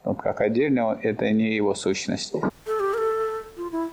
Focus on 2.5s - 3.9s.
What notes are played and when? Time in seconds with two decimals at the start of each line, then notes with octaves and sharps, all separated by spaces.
2.67 A4
2.80 G4
2.94 A#4
2.98 A4
3.57 F4
3.72 E4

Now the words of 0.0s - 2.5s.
вот как отдельного, это не его сущность.